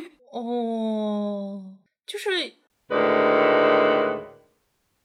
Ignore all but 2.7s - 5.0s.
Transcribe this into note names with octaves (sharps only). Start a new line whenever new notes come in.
D2 A2 D#3 G#3 B4 D5